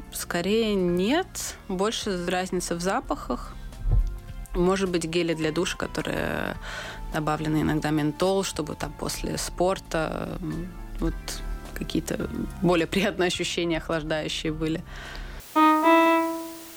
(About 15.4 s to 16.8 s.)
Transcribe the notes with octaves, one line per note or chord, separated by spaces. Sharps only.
D#4
E4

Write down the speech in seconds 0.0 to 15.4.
скорее нет. Больше разница в запахах. Может быть, гели для душа, которые добавлены иногда ментол, чтобы там после спорта вот какие-то более приятные ощущения, охлаждающие были.